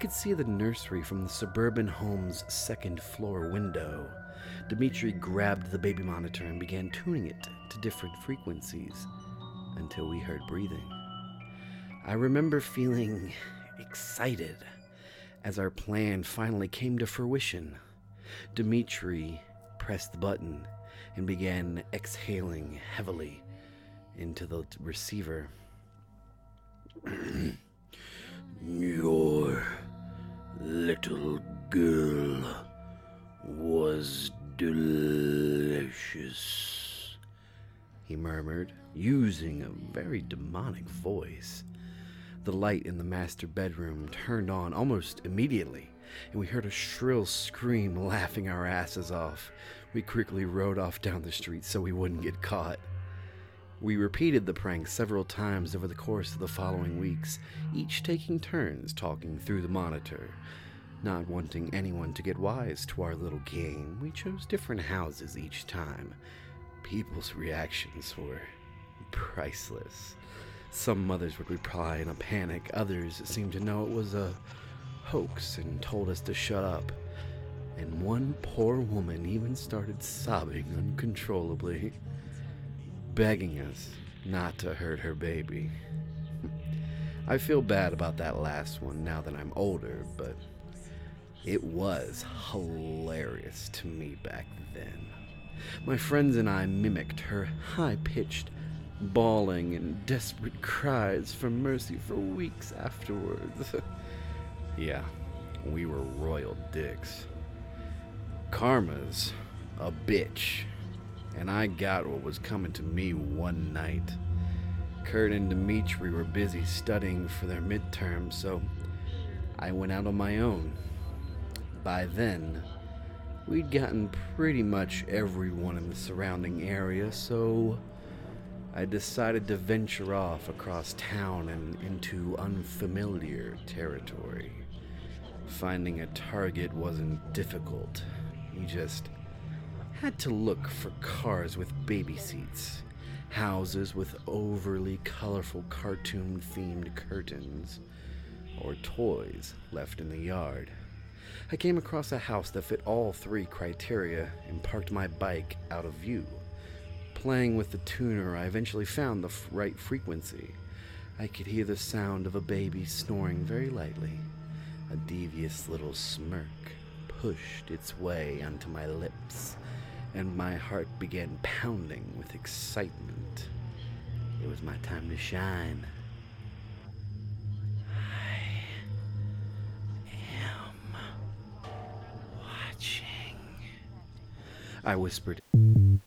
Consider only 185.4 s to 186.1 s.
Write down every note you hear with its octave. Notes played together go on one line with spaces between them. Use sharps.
A2
G2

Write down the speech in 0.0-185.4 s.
could see the nursery from the suburban home's second floor window. Dimitri grabbed the baby monitor and began tuning it to different frequencies until we heard breathing. I remember feeling excited as our plan finally came to fruition. Dimitri pressed the button and began exhaling heavily into the receiver. Your little girl was delicious, he murmured, using a very demonic voice. The light in the master bedroom turned on almost immediately, and we heard a shrill scream laughing our asses off. We quickly rode off down the street so we wouldn't get caught. We repeated the prank several times over the course of the following weeks, each taking turns talking through the monitor. Not wanting anyone to get wise to our little game, we chose different houses each time. People's reactions were priceless. Some mothers would reply in a panic, others seemed to know it was a hoax and told us to shut up. and one poor woman even started sobbing uncontrollably, begging us not to hurt her baby. I feel bad about that last one now that I'm older, but it was hilarious to me back then. My friends and I mimicked her high pitched bawling and desperate cries for mercy for weeks afterwards. yeah, we were royal dicks. Karma's a bitch, and I got what was coming to me one night. Kurt and Dimitri were busy studying for their midterms, so I went out on my own. By then, we'd gotten pretty much everyone in the surrounding area, so I decided to venture off across town and into unfamiliar territory. Finding a target wasn't difficult. You just had to look for cars with baby seats, houses with overly colorful cartoon themed curtains, or toys left in the yard. I came across a house that fit all three criteria and parked my bike out of view. Playing with the tuner, I eventually found the f- right frequency. I could hear the sound of a baby snoring very lightly. A devious little smirk pushed its way onto my lips, and my heart began pounding with excitement. It was my time to shine. I am watching. I whispered